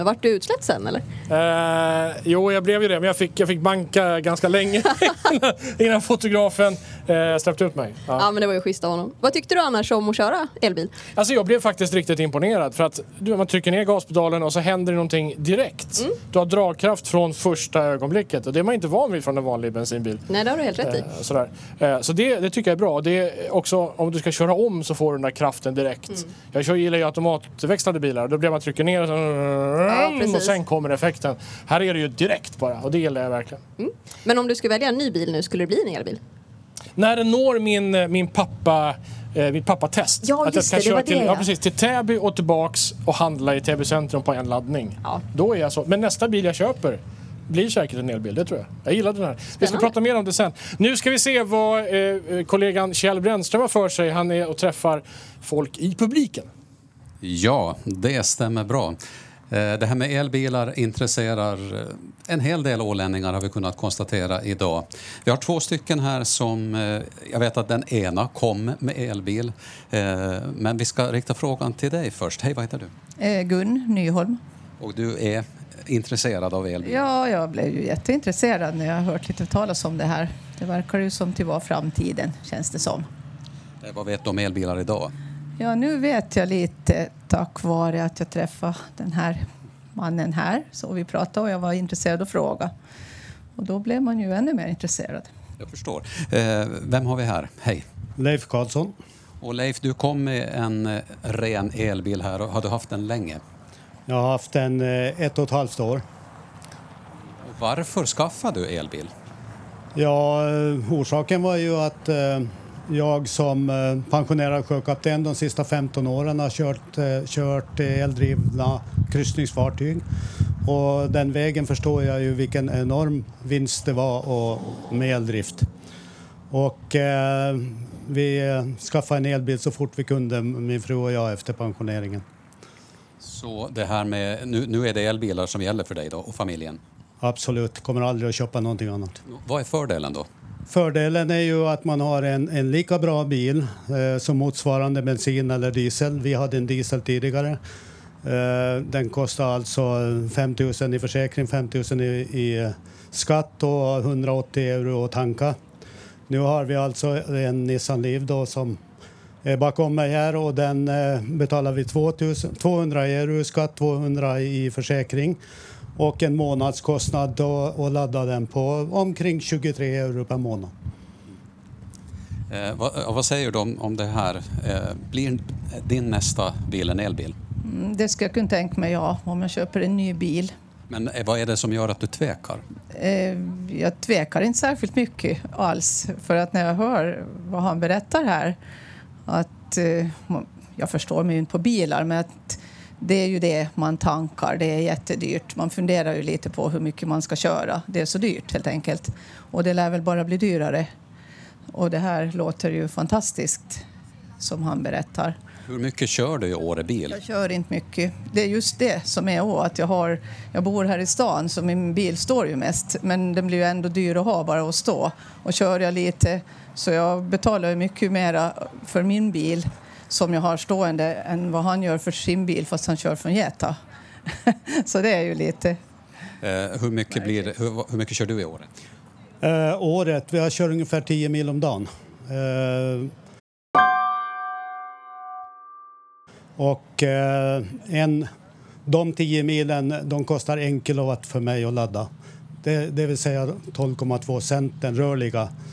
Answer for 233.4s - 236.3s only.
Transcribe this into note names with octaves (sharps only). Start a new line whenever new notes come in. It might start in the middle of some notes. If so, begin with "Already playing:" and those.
F#5 C6 D6 G6